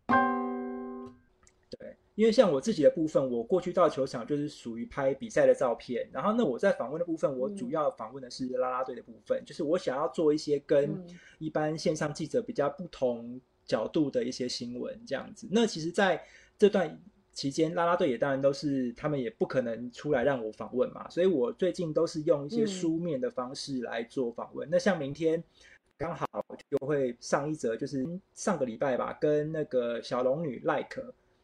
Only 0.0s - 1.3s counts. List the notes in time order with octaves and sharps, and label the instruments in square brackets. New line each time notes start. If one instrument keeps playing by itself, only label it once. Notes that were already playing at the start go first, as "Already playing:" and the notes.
[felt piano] B3 C6 G6 [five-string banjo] C4 G4 C#5